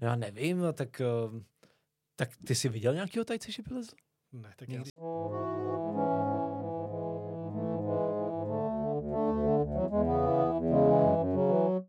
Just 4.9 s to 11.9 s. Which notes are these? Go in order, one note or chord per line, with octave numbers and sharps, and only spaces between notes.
E3
G#2
E3 F#4
G#2
E3
G#2
E3 C#4
G#2
E3
G#2
E3
G#2
E3 G#3
G#2
E3
G#2
E3 A3
G#2
E3 G#3
G#2
E3
G#2
D3 A3
D2
D3
D2
D3 A3
D2
D3
D2
E2 F#3
E2 G#3
C#3 B3
E3
E2
E2
C#3 G#3
E3
F#2
F#2
C#3 F#3
E3